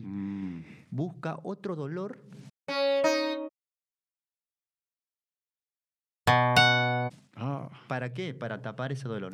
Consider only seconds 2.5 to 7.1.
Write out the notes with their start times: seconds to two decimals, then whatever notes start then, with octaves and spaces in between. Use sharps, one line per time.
2.68 C#4
3.04 D#4
6.27 B2
6.56 F#5